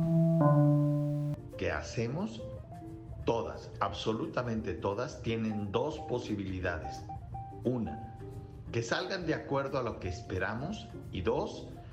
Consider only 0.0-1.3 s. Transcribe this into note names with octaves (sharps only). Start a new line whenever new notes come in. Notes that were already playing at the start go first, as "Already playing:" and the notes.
Already playing: E3
D3